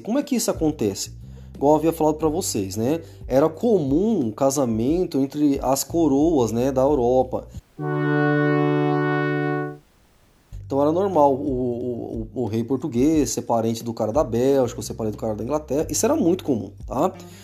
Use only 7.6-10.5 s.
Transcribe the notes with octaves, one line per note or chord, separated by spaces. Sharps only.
D3 F#4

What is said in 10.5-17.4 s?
Então era normal o, o, o, rei português ser parente do cara da Bélgica, ser parente do cara da Inglaterra. Isso era muito comum, tá?